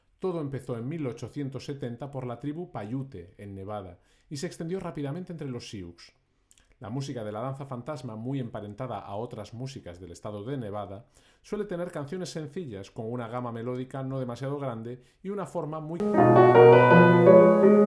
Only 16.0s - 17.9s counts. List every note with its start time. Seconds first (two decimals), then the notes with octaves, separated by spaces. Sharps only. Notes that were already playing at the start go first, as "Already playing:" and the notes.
Already playing: G#3
16.14 D#4
16.18 B2 F4
16.36 F#4
16.54 B2 A#4
16.72 B4
16.90 F3 B4
17.26 G#3 C#5
17.63 G#3